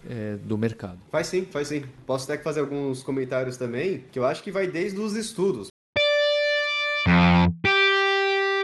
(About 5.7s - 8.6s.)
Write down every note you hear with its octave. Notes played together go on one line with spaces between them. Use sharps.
D5
F2
G4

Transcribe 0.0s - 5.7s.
é, do mercado. Faz sim, faz sim. Posso até fazer alguns comentários também, que eu acho que vai desde os estudos.